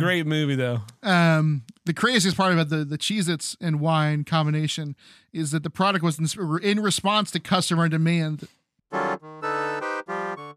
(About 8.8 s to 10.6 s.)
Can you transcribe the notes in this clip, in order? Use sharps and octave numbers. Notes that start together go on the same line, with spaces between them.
D#3 F#3 G3 C#4 F4 A4
D#3
D3 D#4 A4 B4 E6
D#4 G4 B4 C5 G5
F3 G3 F4 G4
D3 C#6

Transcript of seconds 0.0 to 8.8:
great movie though. um the craziest part about the the cheez its and wine combination is that the product was in, in response to customer demand